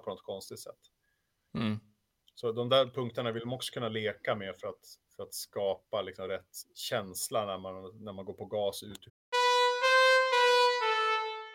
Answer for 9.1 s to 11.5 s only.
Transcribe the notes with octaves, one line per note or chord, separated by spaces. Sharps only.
B4
C5
B4
A4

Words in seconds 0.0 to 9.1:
på något konstigt sätt. Mm. Så de där punkterna vill man också kunna leka med för att, för att skapa liksom rätt känsla när man, när man går på gas ut ur